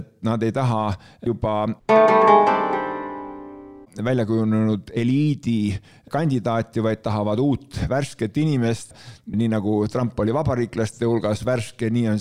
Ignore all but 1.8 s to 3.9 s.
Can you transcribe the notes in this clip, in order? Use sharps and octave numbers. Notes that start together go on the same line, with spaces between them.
A3 B3
D#3
G3 A3
G2
G#3
G3 C4 D4
G3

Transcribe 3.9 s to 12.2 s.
välja kujunenud eliidi kandidaati, vaid tahavad uut värsket inimest. nii nagu Trump oli vabariiklaste hulgas värske, nii on